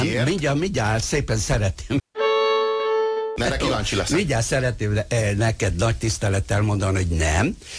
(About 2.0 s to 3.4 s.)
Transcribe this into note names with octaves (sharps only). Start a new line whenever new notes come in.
A4 C#5
A4